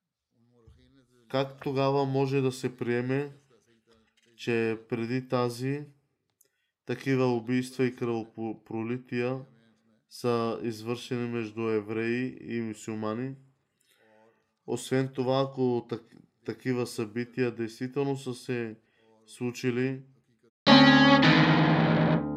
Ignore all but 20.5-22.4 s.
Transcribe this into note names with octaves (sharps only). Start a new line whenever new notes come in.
D2 C4 C#4
E2 D#3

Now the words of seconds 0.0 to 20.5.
Как тогава може да се приеме, че преди тази такива убийства и кръвопролития са извършени между евреи и мусулмани? Освен това, ако так, такива събития действително са се случили,